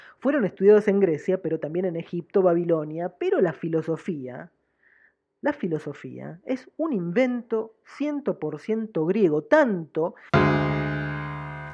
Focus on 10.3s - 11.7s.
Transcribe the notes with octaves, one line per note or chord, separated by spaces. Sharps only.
D2 G#3